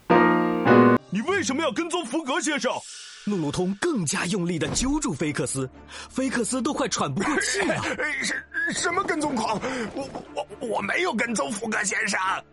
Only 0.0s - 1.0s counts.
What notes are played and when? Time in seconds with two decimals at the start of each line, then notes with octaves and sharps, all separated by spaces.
0.10 F3 A#3 D#4 A#4
0.65 A#2 G#3 B3 F#4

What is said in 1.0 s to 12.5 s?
你为什么要跟踪福格先生？路路通更加用力的揪住菲克斯，菲克斯都快喘不过气了。什什么跟踪狂？我我我没有跟踪福格先生。